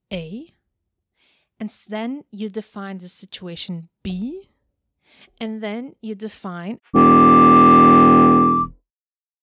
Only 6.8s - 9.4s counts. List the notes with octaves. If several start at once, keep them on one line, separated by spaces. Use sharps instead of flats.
E1 D6